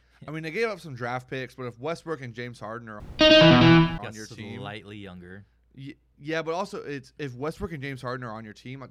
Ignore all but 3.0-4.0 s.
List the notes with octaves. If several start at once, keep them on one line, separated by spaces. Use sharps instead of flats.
D#4
D#4
E3
B2
E3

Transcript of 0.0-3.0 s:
I mean, they gave up some draft picks, but if Westbrook and James Harden are